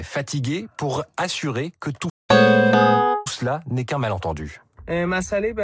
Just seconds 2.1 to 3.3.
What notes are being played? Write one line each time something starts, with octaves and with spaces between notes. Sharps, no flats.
A#2 G#3 A3 B3 C5 C#5
B3 G#4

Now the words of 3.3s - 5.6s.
cela n'est qu'un malentendu.